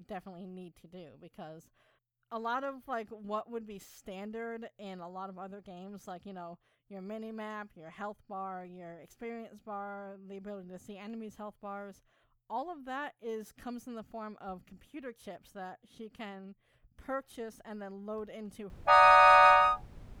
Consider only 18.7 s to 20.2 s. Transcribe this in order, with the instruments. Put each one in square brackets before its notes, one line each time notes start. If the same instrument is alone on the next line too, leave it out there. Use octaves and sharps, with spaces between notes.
[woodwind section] D5 E5 F#5 G#5 A#5 D#6